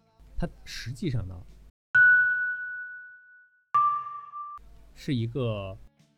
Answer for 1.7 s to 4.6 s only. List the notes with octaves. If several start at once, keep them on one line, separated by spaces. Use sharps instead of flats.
F#6
D6